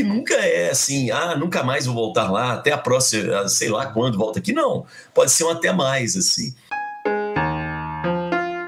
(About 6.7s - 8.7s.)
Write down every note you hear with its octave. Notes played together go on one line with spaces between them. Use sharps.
G#5
G#3
D#2
F3
F4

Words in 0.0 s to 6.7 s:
nunca é assim, ah, nunca mais vou voltar lá, até a próxima, sei lá quando volta aqui. Não, pode ser um até mais, assim